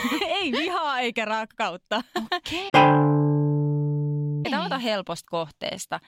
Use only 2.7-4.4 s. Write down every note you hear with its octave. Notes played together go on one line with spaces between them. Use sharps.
D3 C5 G5 G#5 B5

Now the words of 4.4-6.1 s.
Että aloita helposta kohteesta.